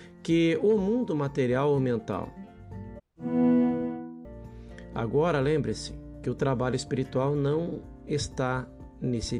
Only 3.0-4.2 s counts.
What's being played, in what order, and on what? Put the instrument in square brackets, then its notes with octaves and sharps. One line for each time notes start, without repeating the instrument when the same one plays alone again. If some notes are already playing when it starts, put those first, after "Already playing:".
[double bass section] E3 B3